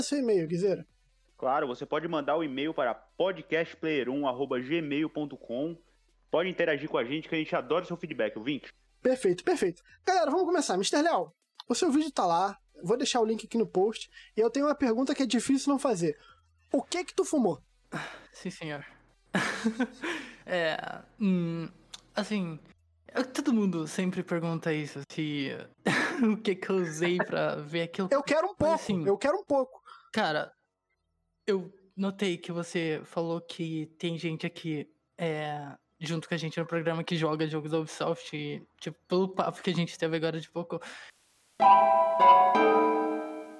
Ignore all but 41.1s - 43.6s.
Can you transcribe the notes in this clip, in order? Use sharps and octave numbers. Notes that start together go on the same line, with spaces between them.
E5 G5 B5
C#5 F5 F#5 B5
D#4 A4 G5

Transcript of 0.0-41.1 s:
seu e-mail, Guizera? Claro, você pode mandar o e-mail para podcastplayer1.gmail.com. Pode interagir com a gente, que a gente adora o seu feedback, ouvinte. Perfeito, perfeito. Galera, vamos começar. Mr. Léo, o seu vídeo tá lá, vou deixar o link aqui no post. E eu tenho uma pergunta que é difícil não fazer. O que que tu fumou? Sim, senhor. é. Hum, assim. Todo mundo sempre pergunta isso, se. o que que eu usei pra ver aquilo. Eu quero um pouco, assim, eu quero um pouco. Cara, eu notei que você falou que tem gente aqui é, junto com a gente no programa que joga jogos da Ubisoft, e, tipo, pelo papo que a gente teve agora de pouco.